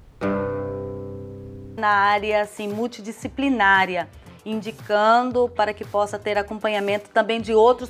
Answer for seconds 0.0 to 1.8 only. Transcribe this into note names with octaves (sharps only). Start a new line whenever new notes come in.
G2 C3